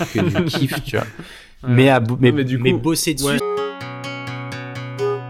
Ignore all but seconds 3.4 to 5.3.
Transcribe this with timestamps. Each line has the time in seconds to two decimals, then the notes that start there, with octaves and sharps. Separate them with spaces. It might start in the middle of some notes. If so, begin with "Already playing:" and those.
Already playing: F#3 G#4
3.57 C#4
3.81 B2
4.04 C#4
4.27 B2
4.52 B2
4.75 B2
4.99 B3 G#4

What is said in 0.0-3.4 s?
que du kiff, tu vois. Ouais. Mais, à, bo- mais, mais du mais coup, bosser dessus, ouais.